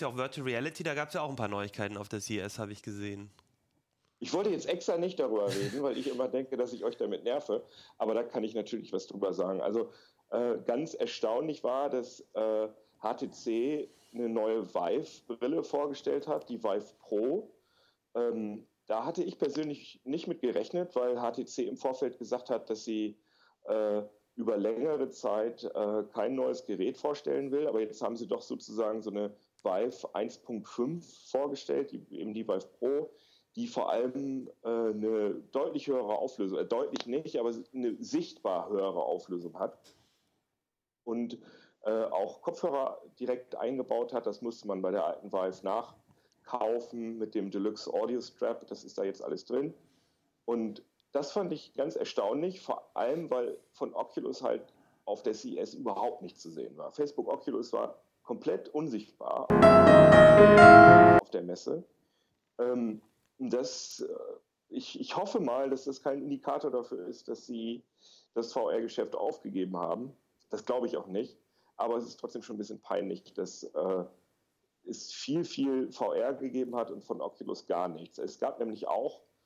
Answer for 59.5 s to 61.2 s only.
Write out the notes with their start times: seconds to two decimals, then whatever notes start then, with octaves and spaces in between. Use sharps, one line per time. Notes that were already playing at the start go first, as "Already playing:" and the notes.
Already playing: G1 F3 G#3
59.62 F#2 E5
59.87 D#3 D#5
60.12 A#1 D#5
60.37 G#3
60.57 F5
60.62 A2 E5
60.87 F3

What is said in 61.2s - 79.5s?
auf der Messe. Ähm, das, äh, ich, ich hoffe mal, dass das kein Indikator dafür ist, dass sie das VR-Geschäft aufgegeben haben. Das glaube ich auch nicht. Aber es ist trotzdem schon ein bisschen peinlich, dass äh, es viel, viel VR gegeben hat und von Oculus gar nichts. Es gab nämlich auch